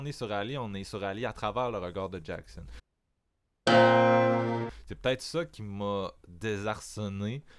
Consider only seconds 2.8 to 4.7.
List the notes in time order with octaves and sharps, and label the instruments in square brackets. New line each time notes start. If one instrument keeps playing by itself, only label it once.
[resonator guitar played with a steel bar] A#2 [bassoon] C4